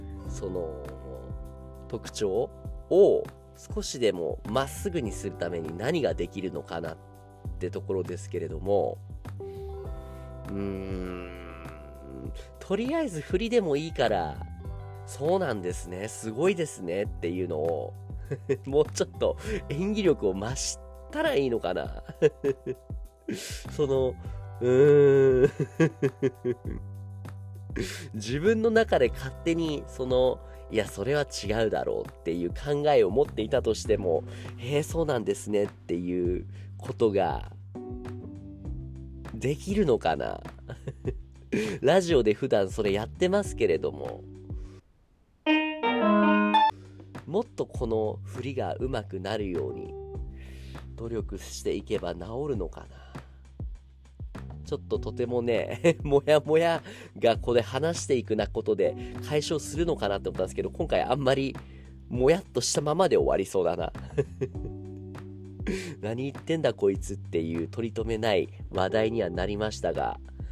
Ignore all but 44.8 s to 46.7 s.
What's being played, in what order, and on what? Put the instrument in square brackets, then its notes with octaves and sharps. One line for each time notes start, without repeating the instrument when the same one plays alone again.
[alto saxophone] D#4
[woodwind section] A2 G3 B3 [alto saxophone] A#4
[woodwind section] G#3 [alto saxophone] E4
[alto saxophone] D#4
[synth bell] A5